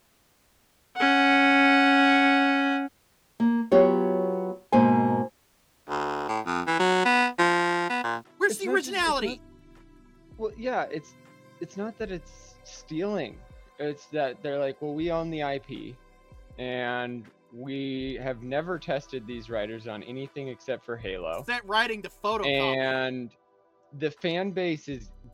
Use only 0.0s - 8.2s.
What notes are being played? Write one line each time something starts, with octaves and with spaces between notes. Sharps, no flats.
C#4 F#5
A#3
F#3 B3 F4 G4 C#5
G#2 B2 A#3 C4 C5 G#5
D2
A2
F2
E3
F#3
B3
F3
B3
A#2